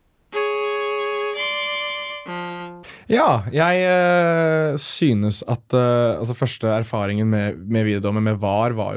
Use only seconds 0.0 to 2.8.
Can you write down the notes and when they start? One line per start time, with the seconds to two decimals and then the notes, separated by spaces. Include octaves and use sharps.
0.32 G#4 C#5
1.35 D5 C6
2.26 F3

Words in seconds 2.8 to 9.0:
Ja, jeg eh, synes at eh, altså første erfaringen med, med videodommer med VAR var